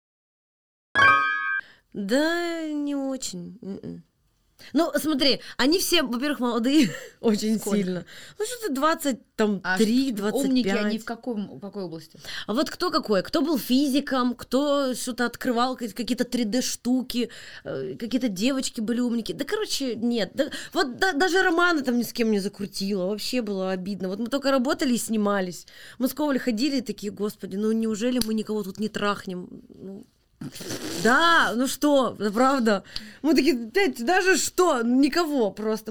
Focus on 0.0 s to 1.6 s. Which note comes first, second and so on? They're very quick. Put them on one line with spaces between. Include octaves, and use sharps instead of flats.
G#6 C#6 G6 D7 D#6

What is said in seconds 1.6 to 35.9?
Да, не очень. М-м. Ну, смотри, они все, во-первых, молодые очень Сколько? сильно. Ну, что-то 20, там, А 3, ш- 25. Умники, они в, каком, в какой области? А вот кто какой? Кто был физиком, кто что-то открывал, ка- какие-то 3D-штуки, э, какие-то девочки были умники. Да, короче, нет. Да- вот да- даже романы там ни с кем не закрутила. Вообще было обидно. Вот мы только работали и снимались. Мы с Коваль ходили и такие, господи, ну неужели мы никого тут не трахнем? Ну, да, ну что, да правда. Мы такие, блядь, даже что? Никого просто.